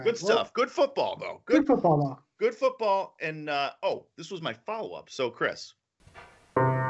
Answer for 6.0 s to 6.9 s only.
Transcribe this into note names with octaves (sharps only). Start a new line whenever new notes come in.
C3